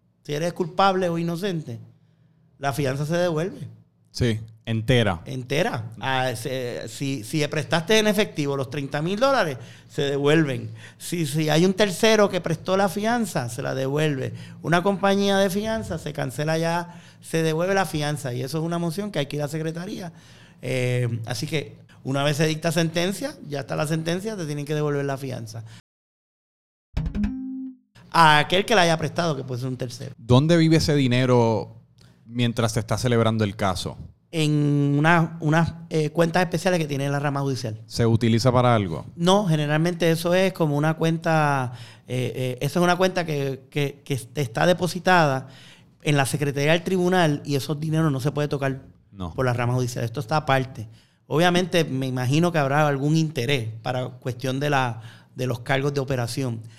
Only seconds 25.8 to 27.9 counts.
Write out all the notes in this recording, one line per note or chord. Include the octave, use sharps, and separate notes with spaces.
D#3
C#4
G#3
C4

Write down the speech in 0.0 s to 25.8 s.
si eres culpable o inocente, la fianza se devuelve. Sí, entera. Entera. Ah, si, si prestaste en efectivo los 30 mil dólares, se devuelven. Si, si hay un tercero que prestó la fianza, se la devuelve. Una compañía de fianza se cancela ya, se devuelve la fianza. Y eso es una moción que hay que ir a la secretaría. Eh, así que una vez se dicta sentencia, ya está la sentencia, te tienen que devolver la fianza.